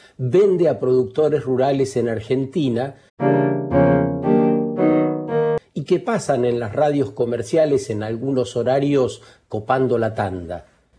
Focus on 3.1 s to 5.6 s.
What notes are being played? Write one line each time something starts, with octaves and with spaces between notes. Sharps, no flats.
C#3 E3 G3 A#3 D4
E2 C#3 F3 A#3 C#4
D#3 F#3 A#3 D4 G4
D#3 F#3 B3 D#4
D#3 A#3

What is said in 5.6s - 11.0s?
y que pasan en las radios comerciales en algunos horarios copando la tanda.